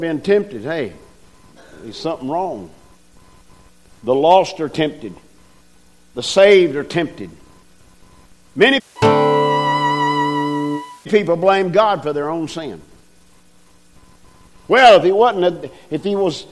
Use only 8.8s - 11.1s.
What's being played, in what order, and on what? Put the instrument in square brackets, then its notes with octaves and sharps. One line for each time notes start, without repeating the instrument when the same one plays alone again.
[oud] D3 C4 [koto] A3 [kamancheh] B5